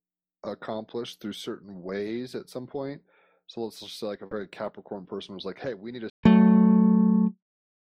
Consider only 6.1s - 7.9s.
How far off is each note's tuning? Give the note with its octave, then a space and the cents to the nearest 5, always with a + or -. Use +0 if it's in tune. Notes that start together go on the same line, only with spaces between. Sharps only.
F#3 +15 A3 +0